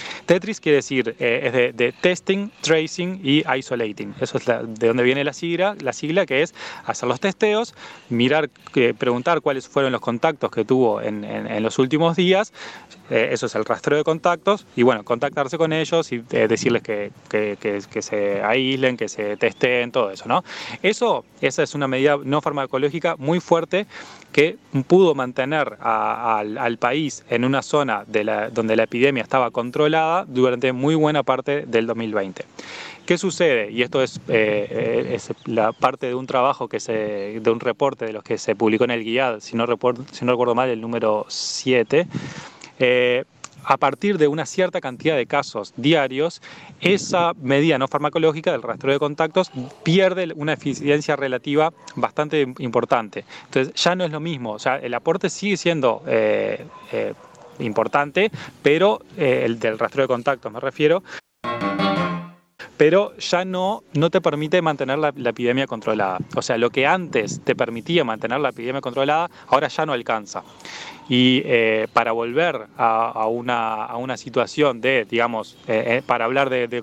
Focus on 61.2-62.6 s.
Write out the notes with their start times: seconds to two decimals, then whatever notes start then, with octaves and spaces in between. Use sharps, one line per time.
61.44 A#2
61.61 G2
61.79 G2 G3
61.96 F2 F3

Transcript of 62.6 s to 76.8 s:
pero ya no, no te permite mantener la, epidemia controlada. O sea, lo que antes te permitía mantener la epidemia controlada, ahora ya no alcanza. Y eh, para volver a, una, a, una, situación de, digamos, eh, para hablar de,